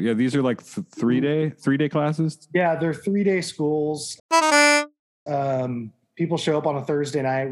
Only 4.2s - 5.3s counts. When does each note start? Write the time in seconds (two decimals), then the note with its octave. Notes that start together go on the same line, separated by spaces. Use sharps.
4.32 E4
4.41 D#4
4.51 D4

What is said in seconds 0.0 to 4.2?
Yeah, these are like th- three day three day classes. Yeah, they're three day schools.